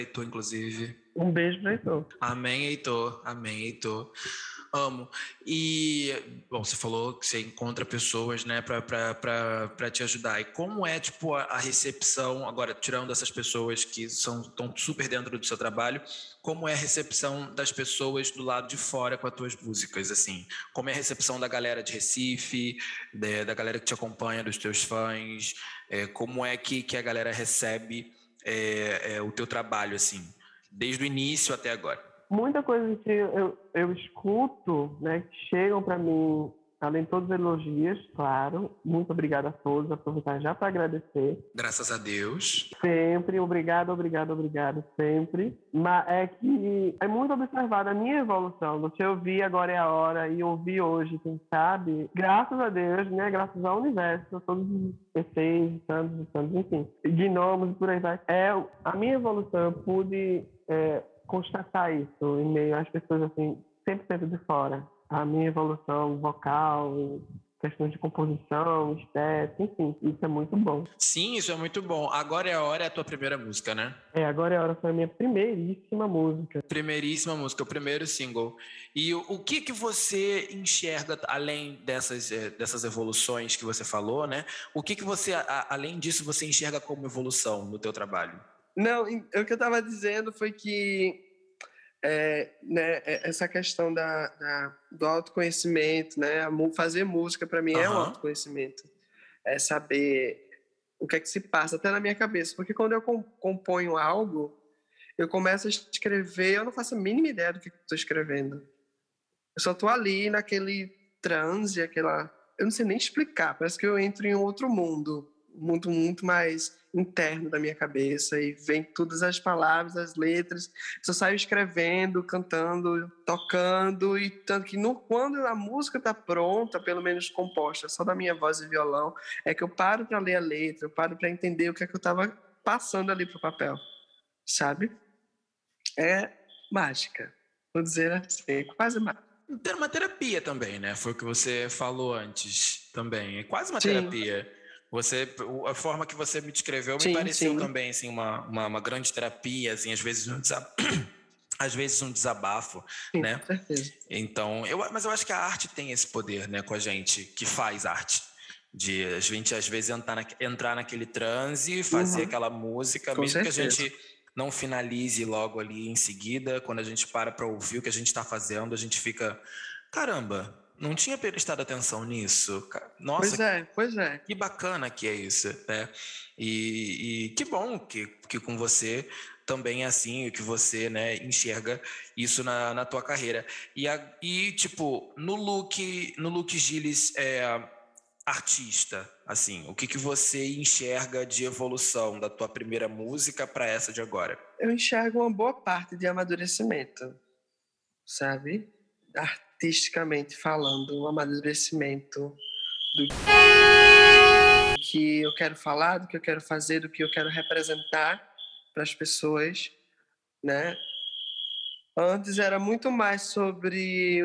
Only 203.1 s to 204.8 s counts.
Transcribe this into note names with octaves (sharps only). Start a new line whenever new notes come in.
F#4 G#4